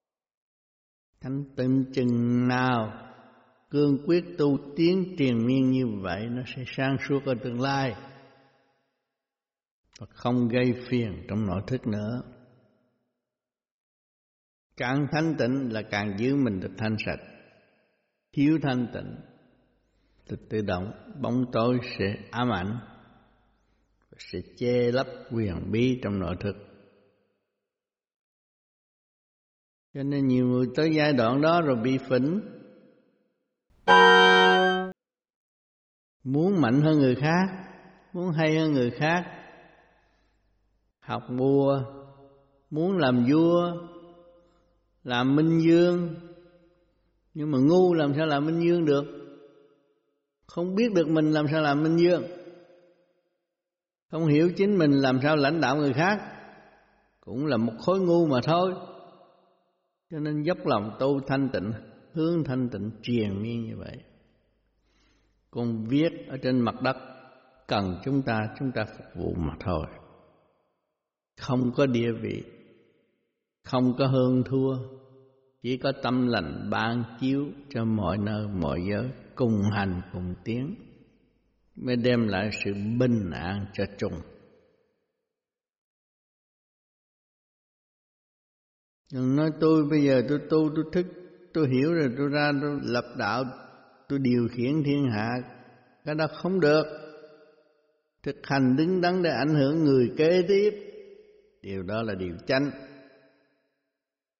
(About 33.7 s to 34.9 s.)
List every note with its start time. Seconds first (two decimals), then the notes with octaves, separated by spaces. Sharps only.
33.88 F#3 A#4 G#5 B5 G6